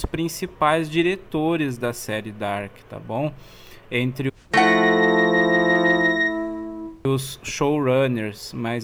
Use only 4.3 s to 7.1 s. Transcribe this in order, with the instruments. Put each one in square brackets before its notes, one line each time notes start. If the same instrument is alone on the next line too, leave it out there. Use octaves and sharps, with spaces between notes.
[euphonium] F3 [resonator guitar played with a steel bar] A3 F#5 [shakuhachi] E4 [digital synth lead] A#6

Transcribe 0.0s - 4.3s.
principais diretores da série Dark, tá bom? Entre